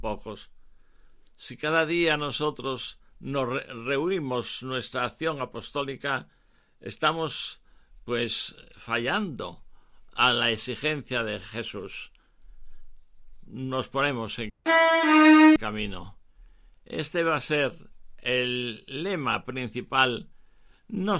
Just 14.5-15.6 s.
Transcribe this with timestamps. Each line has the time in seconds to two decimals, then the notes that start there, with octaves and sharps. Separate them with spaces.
14.66 E4
15.05 D#4